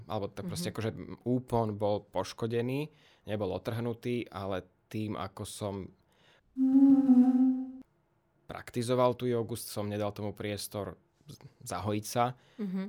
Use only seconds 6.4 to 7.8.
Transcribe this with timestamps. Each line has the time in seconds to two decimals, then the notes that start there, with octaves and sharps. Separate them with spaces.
6.58 C4
6.74 C#4
6.91 C4
7.08 B3
7.24 C4